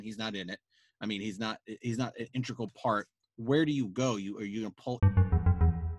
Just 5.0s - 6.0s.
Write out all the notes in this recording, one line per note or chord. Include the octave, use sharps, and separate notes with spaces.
G2
F#2
E2
F2
E2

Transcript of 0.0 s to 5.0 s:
He's not in it. I mean, he's not he's not an integral part. Where do you go? You are you gonna pull?